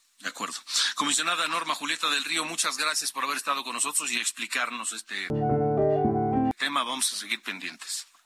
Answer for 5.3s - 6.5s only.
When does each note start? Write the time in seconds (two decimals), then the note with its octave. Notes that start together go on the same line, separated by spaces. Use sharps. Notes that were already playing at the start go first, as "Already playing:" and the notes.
Already playing: A2 D3
5.41 F#5
5.49 D3
5.59 F#5
5.77 G4 D#5
5.96 F#5
6.04 A2
6.14 F#5
6.32 C4 G5